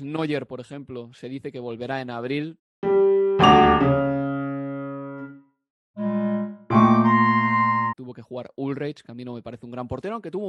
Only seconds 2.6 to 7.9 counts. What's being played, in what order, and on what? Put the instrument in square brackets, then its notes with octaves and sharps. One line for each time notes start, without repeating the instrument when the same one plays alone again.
[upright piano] G3
D#1 D2 F#4 D6 F7
C#3
[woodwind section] A#2 G3 G#3
[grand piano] A#2 A3 C#6 [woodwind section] G#3 G5 D6
[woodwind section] A#5 C6